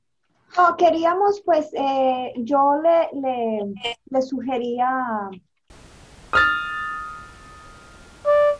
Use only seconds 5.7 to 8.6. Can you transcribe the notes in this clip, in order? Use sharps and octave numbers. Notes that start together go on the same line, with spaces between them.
D#6 F6 A6
D5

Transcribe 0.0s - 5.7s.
No, queríamos, pues, eh, yo le, le, sugería